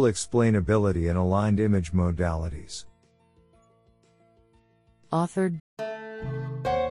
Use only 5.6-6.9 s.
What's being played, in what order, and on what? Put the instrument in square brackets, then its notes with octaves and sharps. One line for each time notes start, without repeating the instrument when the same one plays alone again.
[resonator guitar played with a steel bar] A3
[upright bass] C3 D#3
[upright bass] D#2 [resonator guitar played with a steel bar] C5 C#5 F#5